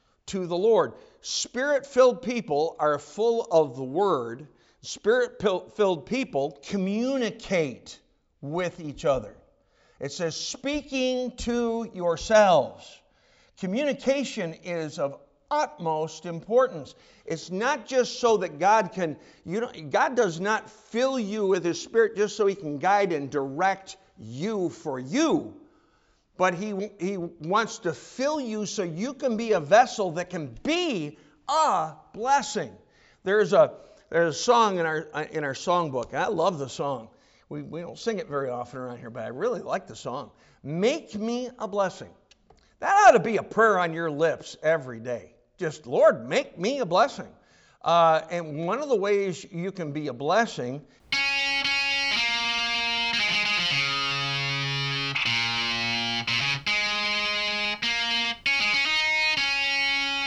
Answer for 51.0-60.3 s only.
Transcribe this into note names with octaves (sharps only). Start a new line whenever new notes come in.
C#4
C#4
G#3
A#3
A#3
G#3
F3
G#3
G#3
F3
C#3
A#2
A#2
C#3
G#3
A#3
C#4
G#3
C#4
D#4
C#4